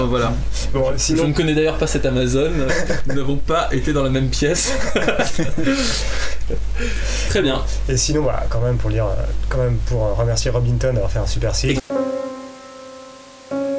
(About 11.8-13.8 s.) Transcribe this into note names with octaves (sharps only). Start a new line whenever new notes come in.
C#4
C4
C#4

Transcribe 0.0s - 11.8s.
euh, voilà. Bon, Je sinon, ne connais d'ailleurs pas cet Amazon, nous n'avons pas été dans la même pièce. Très bien. et sinon, voilà, quand même pour lire, quand même pour remercier Robinton d'avoir fait un super site.